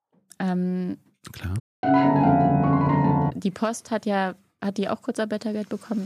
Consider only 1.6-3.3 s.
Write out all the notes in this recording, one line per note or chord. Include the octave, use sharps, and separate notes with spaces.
C#3 E5 F#5
B5
G1 A#5
A5
G#5
F2 F5 G5
G1
C#3 C#6
C6
G1 B5
A#5 C6
F2 A5 B5